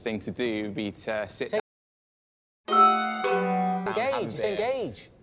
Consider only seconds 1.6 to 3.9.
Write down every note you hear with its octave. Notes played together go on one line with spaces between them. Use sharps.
A3 F4 G4 D#5 F5 F#5 E6
F#3 G3 B3 G4 B5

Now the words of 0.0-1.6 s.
thing to do would be to sit Just down.